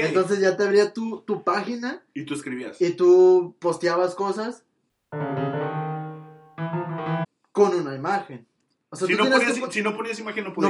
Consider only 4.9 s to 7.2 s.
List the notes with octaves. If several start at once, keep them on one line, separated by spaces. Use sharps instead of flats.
D3
C#3
C3
C#3
D3
D#3
E3
F3
E3
D#3
E3